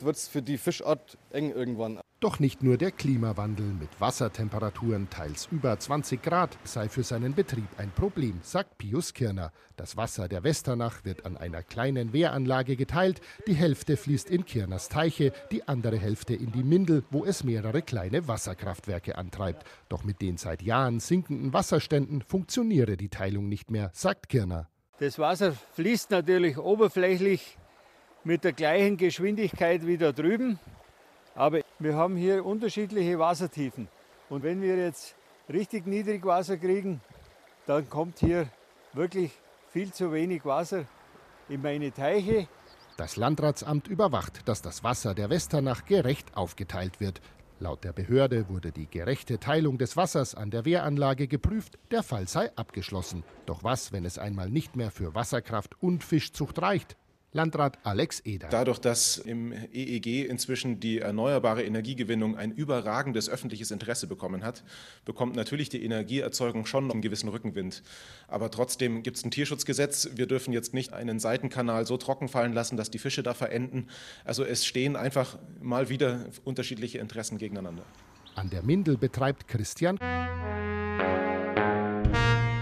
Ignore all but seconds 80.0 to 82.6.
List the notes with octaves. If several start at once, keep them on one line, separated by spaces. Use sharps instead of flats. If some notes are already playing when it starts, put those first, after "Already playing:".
Already playing: F2 B3
G#3
F#2
G#2
B2
A#2 A#3